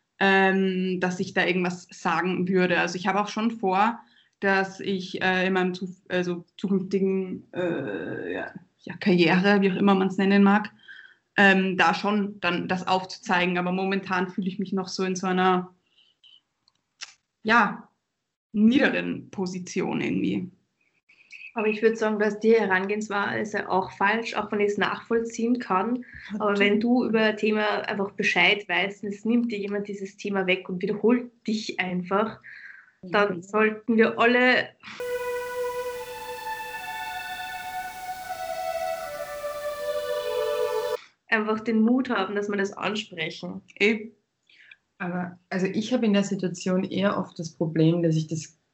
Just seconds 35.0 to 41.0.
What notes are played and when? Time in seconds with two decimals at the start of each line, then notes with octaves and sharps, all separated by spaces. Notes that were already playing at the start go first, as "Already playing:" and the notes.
Already playing: B4
35.11 B4
35.88 A5
36.64 F#5
37.03 A5
37.41 F#5
38.18 E5
38.94 D5
39.71 B4
40.09 A4